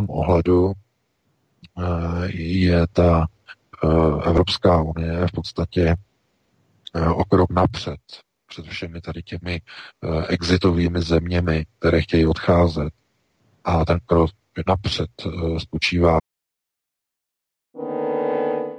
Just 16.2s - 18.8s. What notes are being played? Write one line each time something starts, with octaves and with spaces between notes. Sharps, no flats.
D3 D#3 A#3 B3 C#4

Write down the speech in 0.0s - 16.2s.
ohledu e, je ta Eh, Evropská unie v podstatě eh, o krok napřed před všemi tady těmi eh, exitovými zeměmi, které chtějí odcházet. A ten krok napřed spočívá